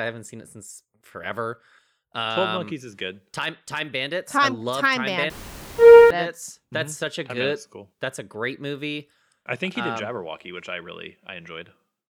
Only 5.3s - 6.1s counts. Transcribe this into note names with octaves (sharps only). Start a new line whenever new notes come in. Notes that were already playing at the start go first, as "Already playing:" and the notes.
A#4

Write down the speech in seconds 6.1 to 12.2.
Bandits. That's Mhm. such a Time good. Bandits cool. That's a great movie. I think he did Um, Jabberwocky, which I really I enjoyed.